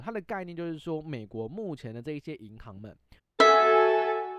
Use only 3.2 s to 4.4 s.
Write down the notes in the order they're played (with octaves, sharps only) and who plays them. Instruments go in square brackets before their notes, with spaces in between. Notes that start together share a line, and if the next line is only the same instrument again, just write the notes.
[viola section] F#4 G#5 [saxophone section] A4 [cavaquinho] E5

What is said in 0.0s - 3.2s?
它的概念就是说，美国目前的这一些银行们，